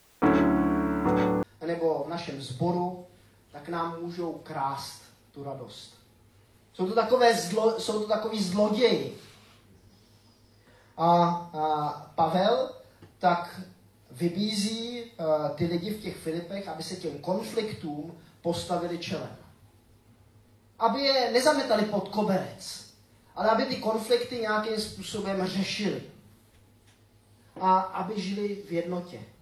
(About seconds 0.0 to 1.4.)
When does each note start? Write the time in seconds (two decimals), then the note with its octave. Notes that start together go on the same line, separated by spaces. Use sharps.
0.22 D2 D3 F#3 C#4 E4
1.05 A2 F#3 B3 D4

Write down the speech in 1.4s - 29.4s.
nebo v našem sboru, tak nám můžou krást tu radost. Jsou to, takové zlo, jsou to takový zloději. A, a Pavel tak vybízí uh, ty lidi v těch Filipech, aby se těm konfliktům postavili čelem. Aby je nezametali pod koberec, ale aby ty konflikty nějakým způsobem řešili. A aby žili v jednotě